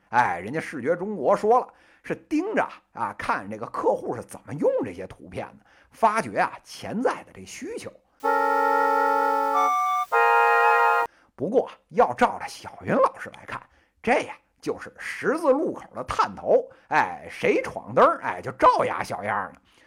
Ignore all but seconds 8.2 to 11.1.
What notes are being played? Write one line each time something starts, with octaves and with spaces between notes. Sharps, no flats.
C#4 A4 A#4
F#5 D6
A#4 C5 D#5 F5 G#5 A#5